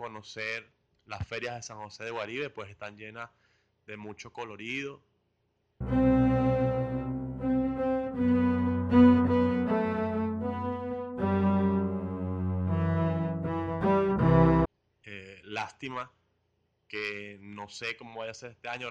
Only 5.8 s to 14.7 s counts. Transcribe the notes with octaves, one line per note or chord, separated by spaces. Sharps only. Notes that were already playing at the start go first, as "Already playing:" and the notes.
Already playing: C2 B2
C4
C4
C4
F#2 B3
B3
B3
A3
B3
F#2 G3
E3
E3
G3
C2 C3 E3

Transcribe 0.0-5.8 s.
conocer las ferias de San José de Guaribe, pues están llenas de mucho colorido.